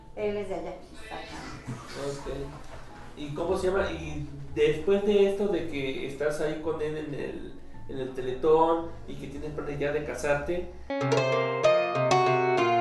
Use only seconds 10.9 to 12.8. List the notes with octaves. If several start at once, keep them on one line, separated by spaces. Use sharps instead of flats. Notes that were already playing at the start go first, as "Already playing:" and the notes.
Already playing: C#4
C3
A#4
C5
A#3
F3 D#5
C3
F#4
C3
A#2 F4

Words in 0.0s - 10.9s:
Él es de allá, exactamente. Ok. ¿Y cómo se llama? Y después de esto, de que estás ahí con él en el, en el teletón y que tienes planes ya de casarte,